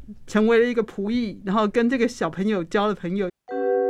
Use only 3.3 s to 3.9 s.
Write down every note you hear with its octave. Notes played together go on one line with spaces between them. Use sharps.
C#4 G4 B4 F#5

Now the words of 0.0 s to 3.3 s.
成为了一个仆役，然后跟这个小朋友交了朋友。